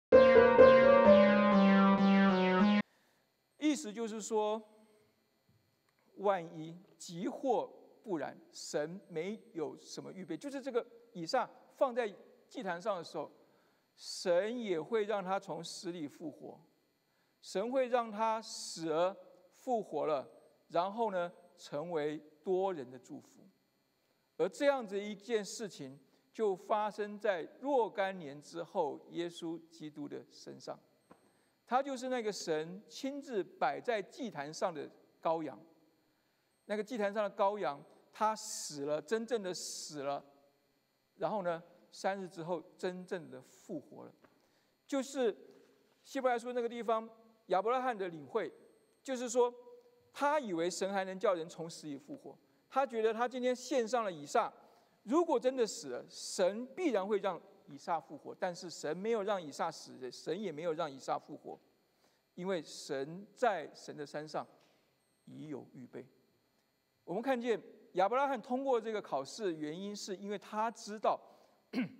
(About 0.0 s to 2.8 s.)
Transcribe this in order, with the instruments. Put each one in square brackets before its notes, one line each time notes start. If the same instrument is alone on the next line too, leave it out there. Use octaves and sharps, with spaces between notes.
[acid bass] A#3 [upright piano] C5
[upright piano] B4
[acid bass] A#3 [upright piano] C5
[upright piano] C#5
[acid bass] G#3 [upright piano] D5
[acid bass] G3
G3
F#3
G#3